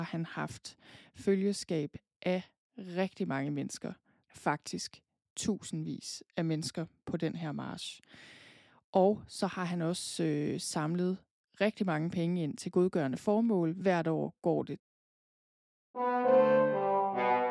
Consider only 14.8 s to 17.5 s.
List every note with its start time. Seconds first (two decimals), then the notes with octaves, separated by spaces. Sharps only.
15.95 B3
16.23 D3 A3 C5
16.71 G3
17.13 B2